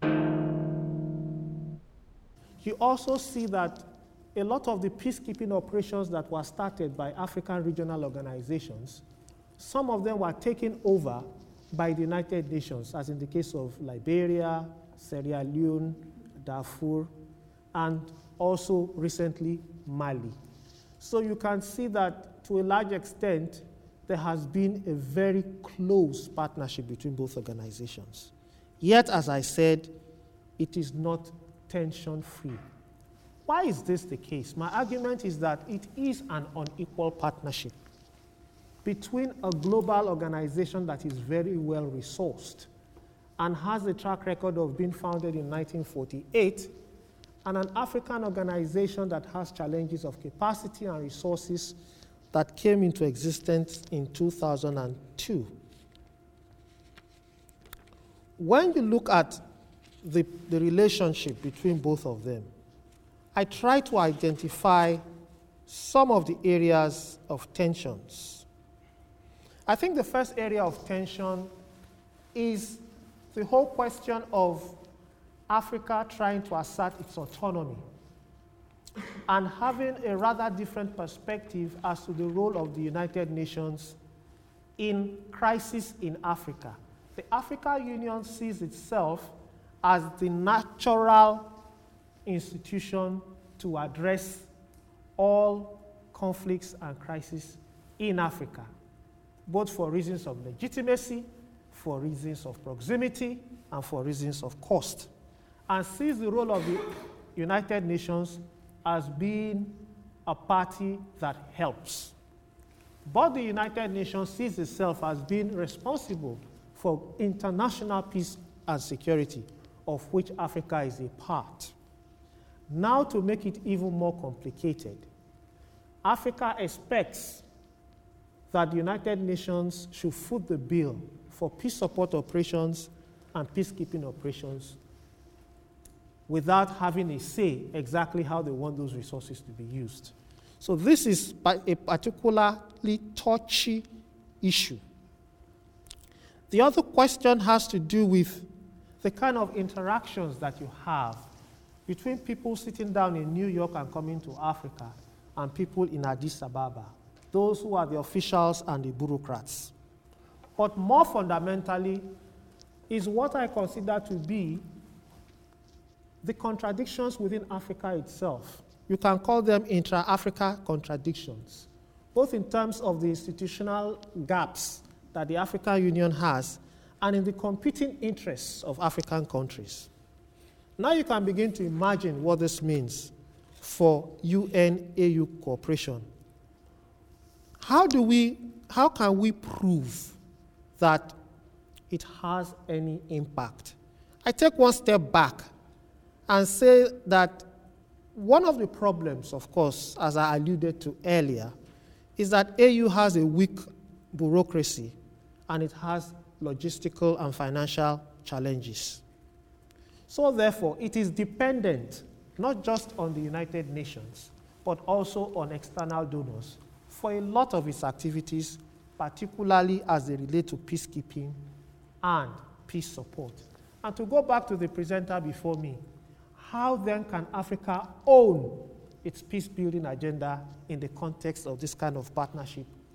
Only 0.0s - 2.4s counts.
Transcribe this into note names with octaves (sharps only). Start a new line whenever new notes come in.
D#3 F3 A3 D#4 G4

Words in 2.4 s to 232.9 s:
You also see that a lot of the peacekeeping operations that were started by African regional organizations, some of them were taken over by the United Nations, as in the case of Liberia, Sierra Leone, Darfur, and also recently Mali. So you can see that to a large extent, there has been a very close partnership between both organizations. Yet, as I said, it is not tension free. Why is this the case? My argument is that it is an unequal partnership between a global organization that is very well resourced and has a track record of being founded in 1948 and an African organization that has challenges of capacity and resources that came into existence in 2002. When you look at the, the relationship between both of them, I try to identify some of the areas of tensions. I think the first area of tension is the whole question of Africa trying to assert its autonomy and having a rather different perspective as to the role of the United Nations in crisis in Africa. The African Union sees itself as the natural institution to address all conflicts and crises in Africa, both for reasons of legitimacy, for reasons of proximity, and for reasons of cost, and sees the role of the United Nations as being a party that helps. But the United Nations sees itself as being responsible for international peace and security, of which Africa is a part. Now, to make it even more complicated, Africa expects that the United Nations should foot the bill for peace support operations and peacekeeping operations without having a say exactly how they want those resources to be used. So, this is a particularly touchy issue. The other question has to do with the kind of interactions that you have between people sitting down in New York and coming to Africa and people in Addis Ababa, those who are the officials and the bureaucrats. But more fundamentally, is what I consider to be the contradictions within Africa itself. You can call them intra Africa contradictions, both in terms of the institutional gaps that the African Union has and in the competing interests of African countries. Now you can begin to imagine what this means for UN AU cooperation. How do we how can we prove that it has any impact? I take one step back and say that one of the problems, of course, as I alluded to earlier, is that AU has a weak bureaucracy and it has logistical and financial challenges. So, therefore, it is dependent not just on the United Nations, but also on external donors for a lot of its activities, particularly as they relate to peacekeeping and peace support. And to go back to the presenter before me, how then can Africa own its peace building agenda in the context of this kind of partnership